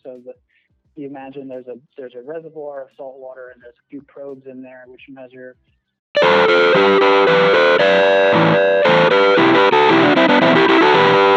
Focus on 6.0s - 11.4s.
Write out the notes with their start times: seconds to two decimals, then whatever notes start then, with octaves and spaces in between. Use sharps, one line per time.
6.17 D5
6.22 E3 A4 C5
6.27 G2
6.48 A4 C5
6.74 G2 E3 G4 B4
7.01 G4 B4
7.27 F#2 E3 G4 B4
7.53 A4 C5
7.79 F#2 E3 B4 D5
8.33 A2 E3
8.85 A2 E3 A4 C5
9.11 G4 B4
9.37 E2 B2 E4 G4
9.54 G4 B4
9.72 F#4 A4
9.89 E2 B2 E4 G4
10.03 D4 F#4
10.16 C4 E4
10.29 B3 D4
10.41 E2 B2 C4 E4
10.55 E4 G4
10.69 E4 G4
10.81 F#4 A4
10.94 E2 B2 G4 B4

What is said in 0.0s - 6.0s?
So that you imagine there's a there's a reservoir of salt water, and there's a few probes in there which measure